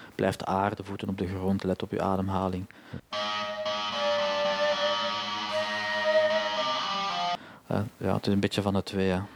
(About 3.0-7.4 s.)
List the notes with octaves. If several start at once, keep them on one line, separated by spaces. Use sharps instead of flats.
G#2 D#5
G#2
G#2 D5
G2
G2
G#2
D#5
G#2
C3
G3
F3 F5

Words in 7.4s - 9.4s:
Uh, ja, het is een beetje van de twee. Ja.